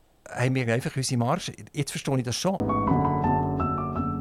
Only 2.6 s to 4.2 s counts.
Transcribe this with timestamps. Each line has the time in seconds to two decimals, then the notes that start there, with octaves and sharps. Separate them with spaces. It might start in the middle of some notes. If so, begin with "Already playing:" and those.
Already playing: A1 G#2 G#3 B3
2.69 C#6
2.86 F#1 F#2 D3 B5
3.05 B5
3.23 F#1 F#2 D3 A5
3.60 F#1 F#2 D3 E6
3.78 D6
3.95 F#1 D3 E6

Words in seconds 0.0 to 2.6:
haben wir einfach unsere Marge. Jetzt verstehe ich das schon.